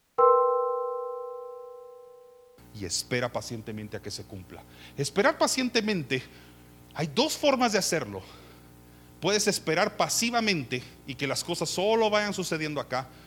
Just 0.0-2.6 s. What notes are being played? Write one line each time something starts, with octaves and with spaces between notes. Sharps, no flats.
A#4 B4 G5 C6 E6